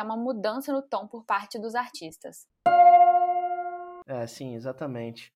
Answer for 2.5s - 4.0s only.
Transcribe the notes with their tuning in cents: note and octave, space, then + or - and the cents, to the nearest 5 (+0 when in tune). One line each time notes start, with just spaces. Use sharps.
F4 +40 F5 +5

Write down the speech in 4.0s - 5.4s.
É, sim, exatamente.